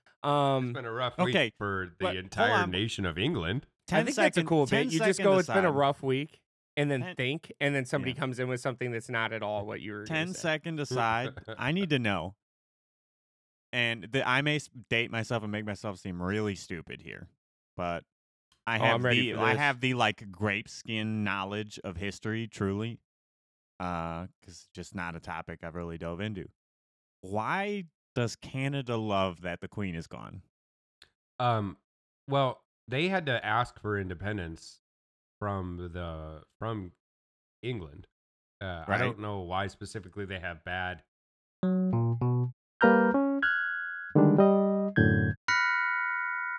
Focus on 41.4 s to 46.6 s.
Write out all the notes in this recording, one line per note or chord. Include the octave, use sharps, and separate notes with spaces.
F#3
A#2
B2
G3 A#3 B4 A#5 F6 G6
C#4
F6 F#6 G#6
D3 D#3 G3 G#3 D4
G3 D#5
F#2 A2 D3 G6 G#6
B5 F6 F#6 A#6 B6 C#7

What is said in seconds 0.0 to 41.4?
It's Um been a rough Okay, week for the hold entire nation of England. I 10 think that's a cool bit. You just go, it's been a rough week, and then Ten- think, and then somebody Yeah. comes in with something that's not at all what you were. gonna 10 say. aside. I need to know. And the, I may date myself and make myself seem really stupid here, but I Oh, have the I have the like grape skin knowledge of history, truly, because it's just not a topic I've really dove into. Why does Canada love that the Queen is gone? Um, well, they had to ask for independence from the from England. Uh, I don't know why specifically they have bad